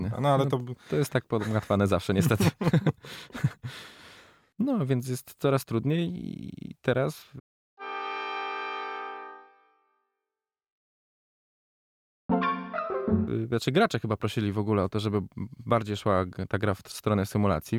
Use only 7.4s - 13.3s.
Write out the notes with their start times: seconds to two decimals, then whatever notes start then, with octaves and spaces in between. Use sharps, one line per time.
7.81 B3 D#4 G4 A4 G5 D#6
12.29 F#3 A#3 C4 A4 C5 F5
12.41 C6 C#6 F6 G6 A6 D7
12.74 D#5 E5 D#6 E6
12.90 F#4 G4 C5
13.08 F#2 F#3 G#3 A3